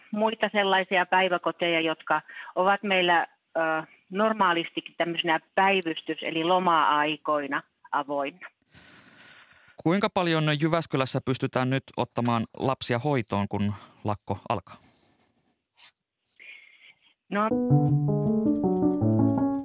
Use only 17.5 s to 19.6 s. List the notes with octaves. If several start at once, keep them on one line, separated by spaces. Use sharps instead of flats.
B3
D3
D3
G#3
A3
D4
F#3
D4
A2
C#4
C#4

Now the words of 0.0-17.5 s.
muita sellaisia päiväkoteja, jotka ovat meillä normaalistikin tämmöisenä päivystys- eli loma-aikoina avoinna. Kuinka paljon Jyväskylässä pystytään nyt ottamaan lapsia hoitoon, kun lakko alkaa? No